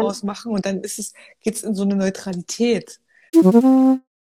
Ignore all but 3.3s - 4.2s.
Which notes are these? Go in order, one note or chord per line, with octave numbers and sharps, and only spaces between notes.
E4
F#3
A#3
C4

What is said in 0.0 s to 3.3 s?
rausmachen und dann ist es, geht's in so eine Neutralität.